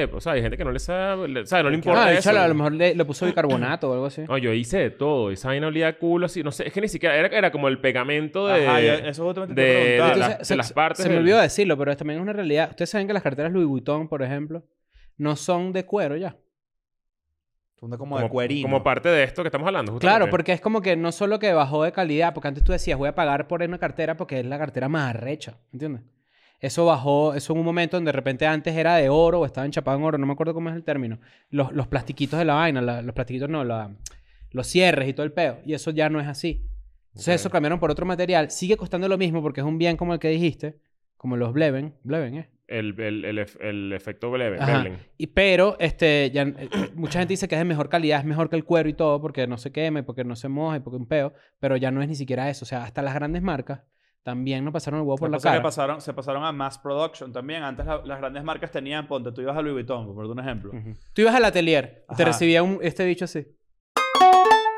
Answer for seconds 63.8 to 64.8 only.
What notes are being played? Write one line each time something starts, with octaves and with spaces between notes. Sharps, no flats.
C5 D#6
C#6
F#4
C#6
A4
A5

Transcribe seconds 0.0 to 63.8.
O sea, hay gente que no le sabe... le- ¿Sabes? No le importa Ah, eso. a lo mejor le, le puso bicarbonato o algo así. No, yo hice de todo. Esa vaina olía a culo así. No sé, es que ni siquiera... Era, era como el pegamento de... Ajá, eso justamente te de- preguntar. de Entonces, las partes Se me del- olvidó decirlo, pero esto también es una realidad. Ustedes saben que las carteras Louis Vuitton, por ejemplo, no son de cuero ya. Son de como, de cuerino. Como parte de esto que estamos hablando. justamente. Claro, porque es como que no solo que bajó de calidad, porque antes tú decías, voy a pagar por una cartera porque es la cartera más arrecha, ¿entiendes? Eso bajó, eso en un momento donde de repente antes era de oro o estaba enchapado en oro, no me acuerdo cómo es el término. Los, los plastiquitos de la vaina, la- los plastiquitos no, la- los cierres y todo el peo. Y eso ya no es así. Entonces eso cambiaron por otro material. Sigue costando lo mismo porque es un bien como el que dijiste, como los Bleven. Bleven, ¿eh? El, el, el, ef- el efecto Bleve- Ajá. Veblen. Y, pero, este, ya, eh, mucha gente dice que es de mejor calidad, es mejor que el cuero y todo, porque no se queme, porque no se moje, porque un peo, pero ya no es ni siquiera eso. O sea, hasta las grandes marcas también nos pasaron el huevo por la que pasa es que cara. pasaron, se pasaron a mass production también. Antes la- las grandes marcas tenían, ponte, tú ibas a Louis Vuitton, por un ejemplo. Ujú. Tú ibas al atelier, te Ajá. recibía un, este bicho así.